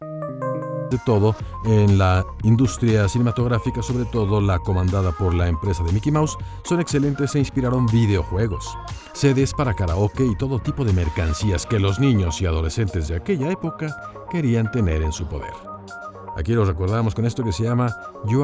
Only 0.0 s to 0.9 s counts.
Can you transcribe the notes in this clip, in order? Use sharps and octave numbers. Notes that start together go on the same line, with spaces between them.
D#3 D#5
D5
C3
C5
D#3
C5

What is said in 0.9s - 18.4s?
de todo, en la industria cinematográfica, sobre todo la comandada por la empresa de Mickey Mouse, son excelentes e inspiraron videojuegos, sedes para karaoke y todo tipo de mercancías que los niños y adolescentes de aquella época querían tener en su poder. Aquí los recordamos con esto que se llama You